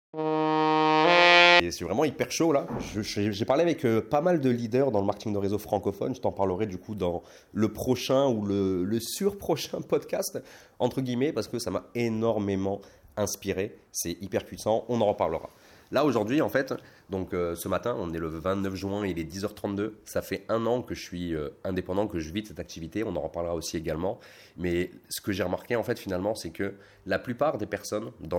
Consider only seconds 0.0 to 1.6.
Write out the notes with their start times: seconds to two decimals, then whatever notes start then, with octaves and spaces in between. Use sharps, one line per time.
0.16 D#3
1.05 F3